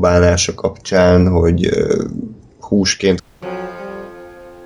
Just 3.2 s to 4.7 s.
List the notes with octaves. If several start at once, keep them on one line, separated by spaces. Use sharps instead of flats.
F2 F3 F#3
G3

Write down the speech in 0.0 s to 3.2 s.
bánása kapcsán, hogy húsként